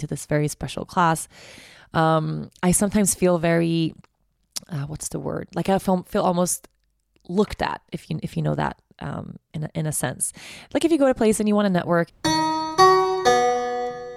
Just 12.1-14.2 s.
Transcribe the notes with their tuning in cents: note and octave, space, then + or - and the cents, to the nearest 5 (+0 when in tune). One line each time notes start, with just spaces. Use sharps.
D#4 +25
F#4 +25
B3 -15